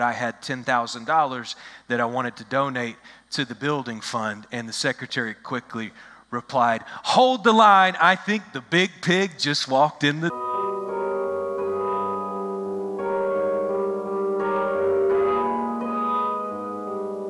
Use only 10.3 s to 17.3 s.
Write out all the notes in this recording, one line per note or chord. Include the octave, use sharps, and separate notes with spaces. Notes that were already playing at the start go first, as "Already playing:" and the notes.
Already playing: B2 B4 D#5
G3
G#3 A#4 C#5
G2
G2 G#4 B4
G2
G3
G#2
G3 A#4 C#5
G#2
G3
G3
G3 A#4 C#5
G2
A#2 G#4 B4
G#3
G#3 B4 D#5
G#3
G#2
G3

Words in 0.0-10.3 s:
I had $10,000 that I wanted to donate to the building fund. And the secretary quickly replied, Hold the line. I think the big pig just walked in the